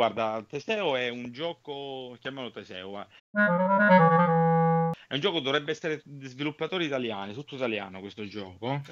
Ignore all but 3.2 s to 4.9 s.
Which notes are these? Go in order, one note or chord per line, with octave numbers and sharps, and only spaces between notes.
G#3
F3
F#3
G3
G#3
F#3
E3
E3
F3
E3